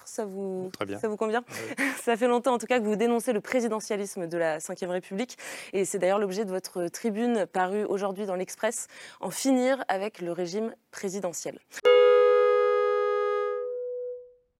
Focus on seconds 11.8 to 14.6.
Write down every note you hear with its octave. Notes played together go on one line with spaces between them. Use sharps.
G#4 B4